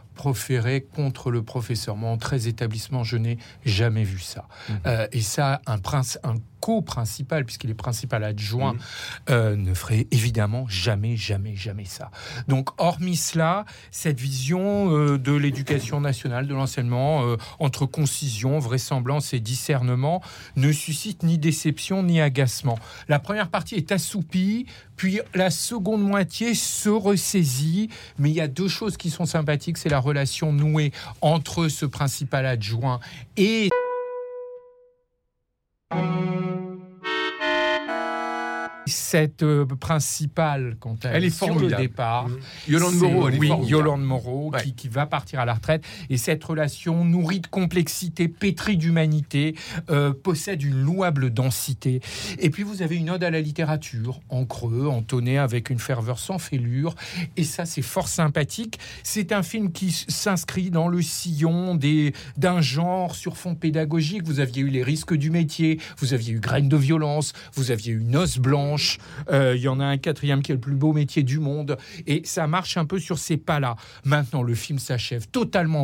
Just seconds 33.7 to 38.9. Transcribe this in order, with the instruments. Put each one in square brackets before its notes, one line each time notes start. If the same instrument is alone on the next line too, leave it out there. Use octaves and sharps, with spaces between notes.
[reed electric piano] B4
[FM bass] E3 [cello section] F#3
[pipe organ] D#4 F#4 A4
D4 F4 D#5
[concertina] A#3 E4 E5 F#5 G#5 F#6